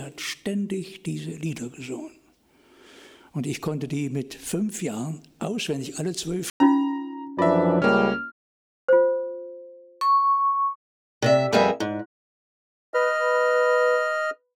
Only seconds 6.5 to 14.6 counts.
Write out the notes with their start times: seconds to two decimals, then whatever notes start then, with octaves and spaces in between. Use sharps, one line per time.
6.60 C#4 D#4 F4 A#5
7.39 F#2 E3 F3 D4 F4 D5 E5
7.82 C#2 G3 A#3 C#4 F6
8.88 F4 C5
10.01 C#6
11.22 C3 C#5 E5
11.53 F2 G3 B3 G#4 A#4 E5
11.80 G#2
12.94 B4 D#5 F6